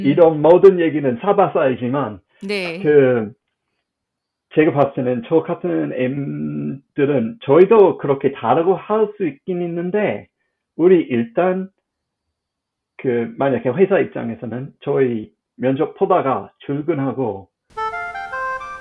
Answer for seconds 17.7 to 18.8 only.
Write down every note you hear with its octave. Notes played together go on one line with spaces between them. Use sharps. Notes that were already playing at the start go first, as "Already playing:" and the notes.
A4
F5
G5
C5
D6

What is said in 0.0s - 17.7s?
이 런 모든 얘기는 사바사이지만 네. 그 제가 봤을 때는 저 같은 M들은 저희도 그렇게 다르고 할 수 있긴 있는데 우리 일단 그 만약에 회사 입장에서는 저희 면접 보다가 출근하고